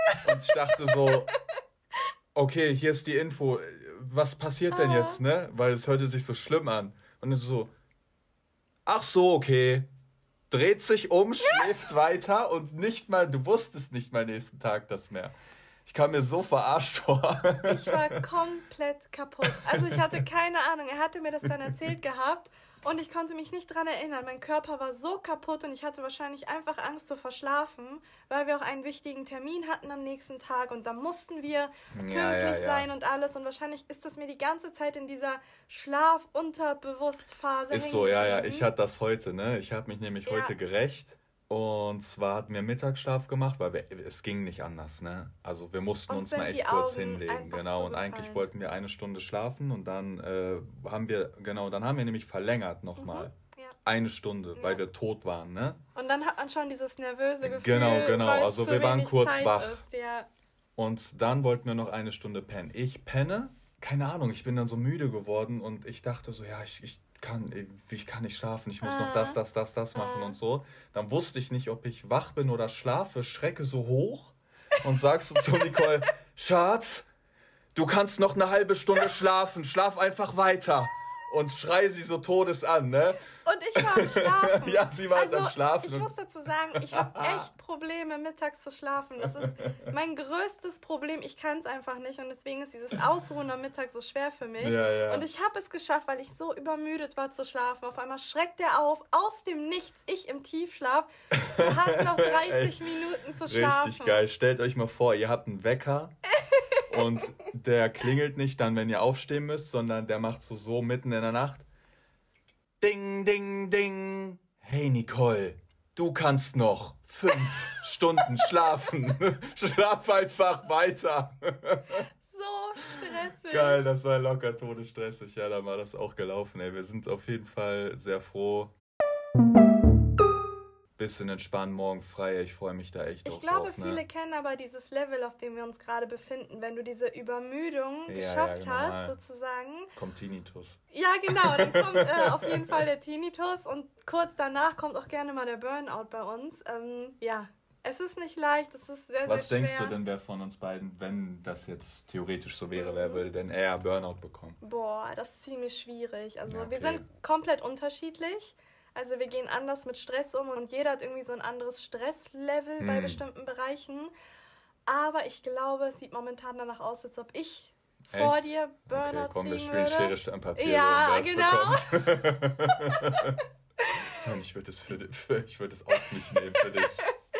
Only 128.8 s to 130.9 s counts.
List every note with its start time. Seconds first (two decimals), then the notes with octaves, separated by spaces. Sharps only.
129.00 D5
129.35 B2 A#3
129.55 G#3 A#3 G4 E5
129.83 D2 A2
130.18 G4 G#4 D#6